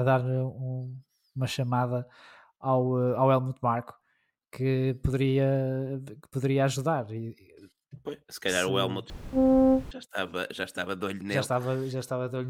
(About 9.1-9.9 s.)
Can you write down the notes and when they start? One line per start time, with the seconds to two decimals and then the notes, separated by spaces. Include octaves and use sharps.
9.35 C4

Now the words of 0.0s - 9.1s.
a dar um, uma chamada ao, eh, ao Helmut Marko que poderia, que poderia ajudar. Se calhar se, o Helmut